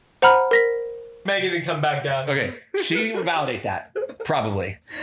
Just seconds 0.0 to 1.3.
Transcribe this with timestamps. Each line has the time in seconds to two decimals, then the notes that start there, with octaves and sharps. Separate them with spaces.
0.22 C5 F#5 A#5 B5 F6
0.51 A#4 A#6 B6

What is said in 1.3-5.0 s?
Megan to come back down. Okay, she would validate that probably.